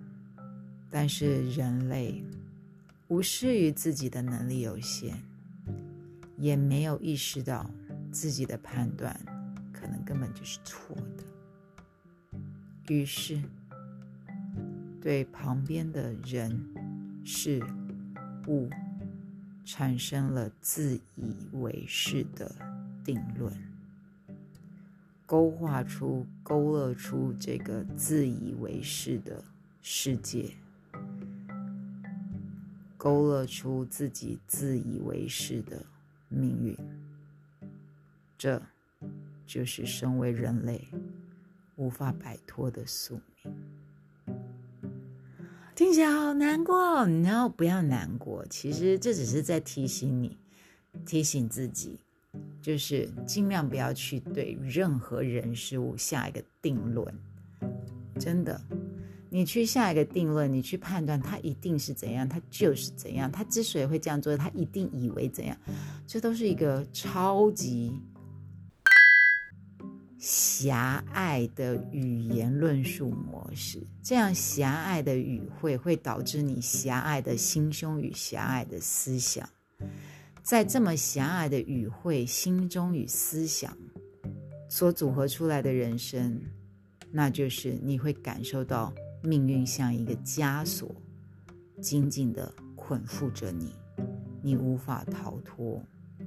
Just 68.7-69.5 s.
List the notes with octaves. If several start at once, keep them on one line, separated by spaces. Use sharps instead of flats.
G6 G#6 B6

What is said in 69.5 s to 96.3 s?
狭隘的语言论述模式，这样狭隘的语汇会导致你狭隘的心胸与狭隘的思想。在这么狭隘的语汇、心中与思想所组合出来的人生，那就是你会感受到命运像一个枷锁，紧紧的捆缚着你，你无法逃脱。